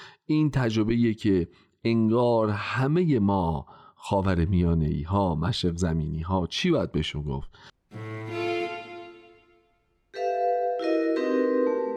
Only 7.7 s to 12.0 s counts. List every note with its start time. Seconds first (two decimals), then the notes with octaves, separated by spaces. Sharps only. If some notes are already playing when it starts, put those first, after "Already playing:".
7.92 A2
8.31 F4 A4
10.14 G4 A4 B4 E5 F5
10.79 E4 F#4 A#4 D#5
11.16 C4 D#4 F#4 G4 A#4 B4
11.67 A3